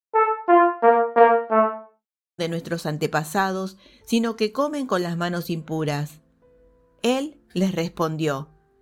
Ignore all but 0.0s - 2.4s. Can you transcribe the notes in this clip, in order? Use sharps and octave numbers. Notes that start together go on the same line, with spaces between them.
A4
F4
A#3
A#3
A3